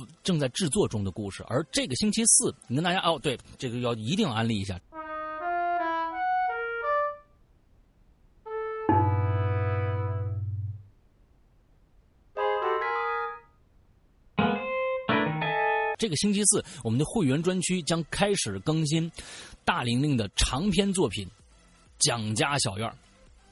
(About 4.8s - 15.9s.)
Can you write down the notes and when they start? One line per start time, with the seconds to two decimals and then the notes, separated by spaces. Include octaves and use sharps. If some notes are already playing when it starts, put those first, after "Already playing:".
4.94 D#4
5.41 F4
5.79 E4
6.13 F#5
6.49 A#4
6.83 D5
8.47 A4
8.89 G2 A#2 B3 D#4 E4
12.37 G#4 C5 D#5 B5 C6
12.62 F#4 G4 A4 C6 E6
12.81 A#4 G#5 G#6 B6
12.96 D#6
14.39 G#3 A#3 B3
14.56 C5
15.09 A3 D4 E4 A#4 B4
15.26 D#3
15.41 A4 D#5 E5 G#5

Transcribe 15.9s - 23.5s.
这个星期四，我们的会员专区将开始更新大玲玲的长篇作品《蒋家小院》。